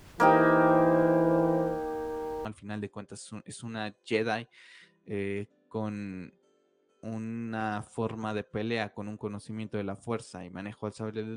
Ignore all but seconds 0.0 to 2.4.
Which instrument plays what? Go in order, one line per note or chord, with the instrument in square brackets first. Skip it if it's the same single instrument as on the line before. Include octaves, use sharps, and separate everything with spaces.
[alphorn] E3 [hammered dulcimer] A#3 D#4 G4 [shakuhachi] C5